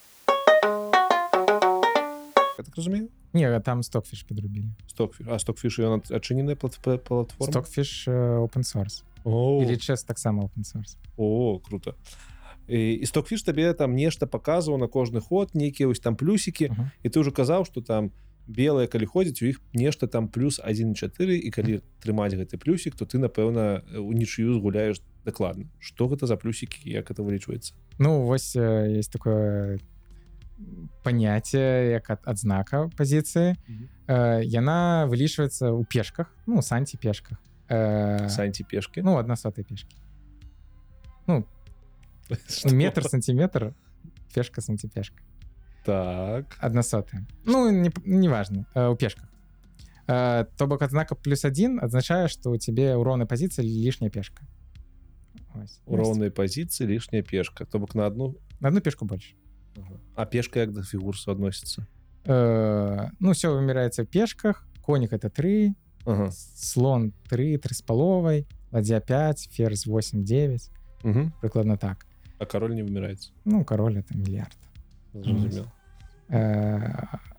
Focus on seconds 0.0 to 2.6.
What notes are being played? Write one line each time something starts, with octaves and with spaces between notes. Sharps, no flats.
C#5
D#5
G#3
F#4
F4
F#3
G#3
F#3
A#4
D4
C#5